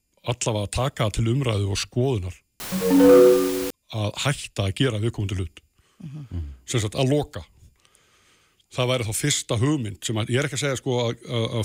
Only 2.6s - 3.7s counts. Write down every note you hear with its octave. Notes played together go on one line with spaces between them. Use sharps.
F#3
A#4
C#4
B4
F#4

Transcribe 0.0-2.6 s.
allavega taka til umræðu og skoðunar